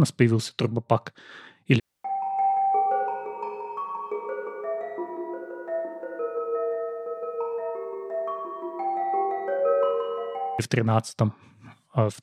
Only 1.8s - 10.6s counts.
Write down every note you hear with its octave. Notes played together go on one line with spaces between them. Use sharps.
G5
A#5
G5
G5
G#4
C5
A#5
G#4
A#5
A#5
C#6
A#5
G#4
C5
G#4
E5
F5
F4
F4
C5
C5
E5
E4
C5
A#4
A#4
E5
E5
E5
A#4
A#4
A#5
E5
G4
G4
E5
C#6
F4
F4
G5
F5
G4
F5
C#5
A#4
C6
C6
F5
G5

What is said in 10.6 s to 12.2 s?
в 13 а, в